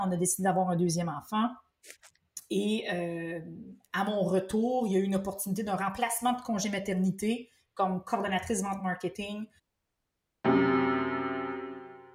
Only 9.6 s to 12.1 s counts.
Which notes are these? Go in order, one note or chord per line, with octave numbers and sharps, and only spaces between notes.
F#2 C3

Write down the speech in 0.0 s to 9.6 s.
On a décidé d'avoir un deuxième enfant. Et euh, à mon retour, il y a eu une opportunité d'un remplacement de congé maternité comme coordonnatrice vente marketing